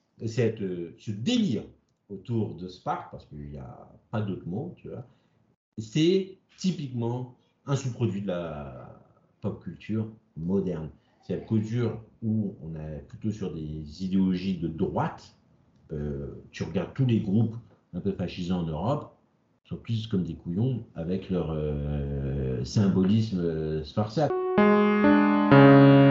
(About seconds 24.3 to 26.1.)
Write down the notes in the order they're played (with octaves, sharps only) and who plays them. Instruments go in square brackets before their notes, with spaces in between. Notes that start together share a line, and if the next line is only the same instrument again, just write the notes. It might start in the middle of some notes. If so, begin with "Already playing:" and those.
Already playing: [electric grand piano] F#4
G#3
D4
C#3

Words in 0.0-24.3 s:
cette, euh, ce délire autour de Spark, parce qu'il n'y a pas d'autre mot, tu vois, c'est typiquement un sous-produit de la pop culture moderne. C'est la culture où on est plutôt sur des idéologies de droite. Euh, tu regardes tous les groupes un peu fascisants en Europe, sont plus comme des couillons avec leur euh, symbolisme euh,